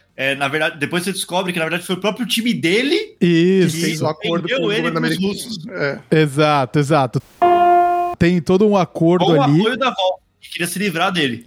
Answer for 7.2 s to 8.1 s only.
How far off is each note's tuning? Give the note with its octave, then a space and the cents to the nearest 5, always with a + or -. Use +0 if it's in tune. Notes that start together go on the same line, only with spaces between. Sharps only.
F4 +10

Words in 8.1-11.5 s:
Tem todo um acordo com o ali. apoio da volta, que queria se livrar dele.